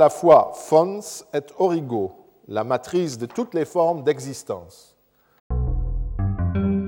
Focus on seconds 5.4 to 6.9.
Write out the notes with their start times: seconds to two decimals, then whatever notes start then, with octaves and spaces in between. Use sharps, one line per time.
5.50 B1
5.67 E1
6.19 G2
6.39 F2
6.55 G3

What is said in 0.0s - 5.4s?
la fois fons et origo, la matrice de toutes les formes d'existence.